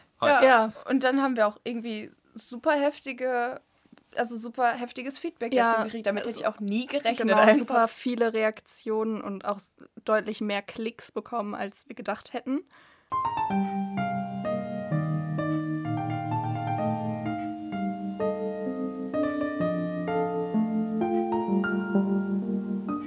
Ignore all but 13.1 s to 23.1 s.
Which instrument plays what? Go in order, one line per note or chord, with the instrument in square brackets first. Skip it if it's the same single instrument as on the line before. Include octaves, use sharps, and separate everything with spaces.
[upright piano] C6
A#5
A5
[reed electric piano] G3 [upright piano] G5
[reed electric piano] C3 [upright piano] F5
[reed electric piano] A#3 [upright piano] D#5
[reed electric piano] D#3 [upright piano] D5
[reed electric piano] D#4 [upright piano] D5
[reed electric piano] A#2 [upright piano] F5
[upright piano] G5
F5
[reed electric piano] A#2 [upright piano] A5
[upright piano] G5
F5
G5
[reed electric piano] A3 [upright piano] D#5
[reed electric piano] D#4 [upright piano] F5
[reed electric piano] G3 [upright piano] F5
[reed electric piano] A4 [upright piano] D#5
[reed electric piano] C4
[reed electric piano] D4 [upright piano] D#5
[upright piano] D5
D5
[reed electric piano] F3 [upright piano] D#5
[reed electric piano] A4 [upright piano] F5
[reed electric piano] A3
[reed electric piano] F4 [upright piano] G5
[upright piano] A#5
[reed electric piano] G3
[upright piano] F6
[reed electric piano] G3
A#3
[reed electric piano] D4 [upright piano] D#6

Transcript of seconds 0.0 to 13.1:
Hi. Ja. Ja. Und dann haben wir auch irgendwie super heftige, also super heftiges Feedback Ja, dazu gekriegt. Damit also- hätte ich auch nie gerechnet. Genau, einfach. super viele Reaktionen und auch deutlich mehr Klicks bekommen, als wir gedacht hätten.